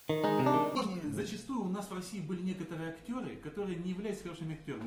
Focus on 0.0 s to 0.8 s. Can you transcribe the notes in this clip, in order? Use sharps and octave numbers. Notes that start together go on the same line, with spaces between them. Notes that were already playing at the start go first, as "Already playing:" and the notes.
D#3
G#3 D#4
C3
D4
D#3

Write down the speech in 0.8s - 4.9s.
может, зачастую у нас в России были некоторые актеры, которые не являются хорошими актерами.